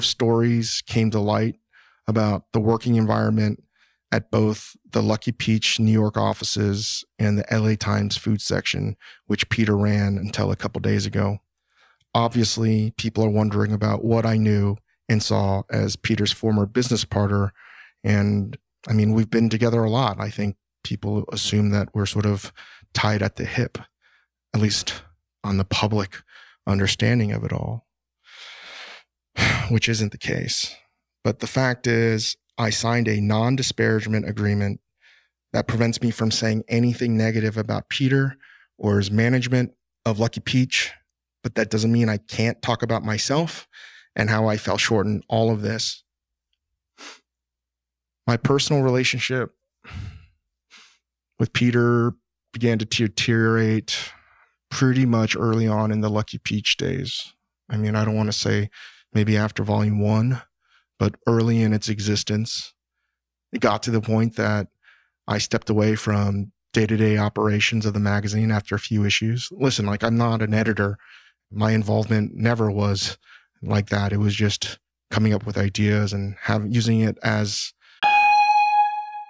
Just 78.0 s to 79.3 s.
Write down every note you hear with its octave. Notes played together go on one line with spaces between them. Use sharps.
G#5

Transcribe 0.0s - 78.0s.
stories came to light about the working environment at both the Lucky Peach New York offices and the LA Times food section, which Peter ran until a couple days ago. Obviously, people are wondering about what I knew and saw as Peter's former business partner. And I mean, we've been together a lot. I think people assume that we're sort of tied at the hip, at least on the public understanding of it all, which isn't the case. But the fact is, I signed a non disparagement agreement that prevents me from saying anything negative about Peter or his management of Lucky Peach. But that doesn't mean I can't talk about myself and how I fell short in all of this. My personal relationship with Peter began to deteriorate pretty much early on in the Lucky Peach days. I mean, I don't want to say maybe after volume one, but early in its existence, it got to the point that I stepped away from day to day operations of the magazine after a few issues. Listen, like I'm not an editor. My involvement never was like that. It was just coming up with ideas and using it as